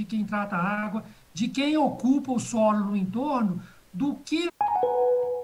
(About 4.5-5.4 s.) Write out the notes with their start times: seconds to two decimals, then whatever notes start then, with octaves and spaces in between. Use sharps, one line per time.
4.61 G#5
4.68 A#5
4.76 F#5
4.83 B4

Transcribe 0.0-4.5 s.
quem trata água, de quem ocupa o solo no entorno, do que